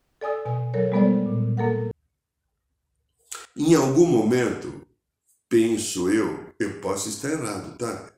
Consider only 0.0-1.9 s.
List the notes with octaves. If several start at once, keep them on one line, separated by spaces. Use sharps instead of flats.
A4 D5 G#5 D#6 E6
B2 G#5
F#3 A4 A#4 C#5
G3 G#3 B3 A4 C5 D5
A#2
A#3 A4 A#4 F#5